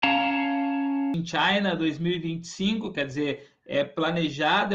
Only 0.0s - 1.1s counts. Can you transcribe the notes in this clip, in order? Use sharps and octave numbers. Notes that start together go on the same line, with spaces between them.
C#4 C#5 F5 A5 A#5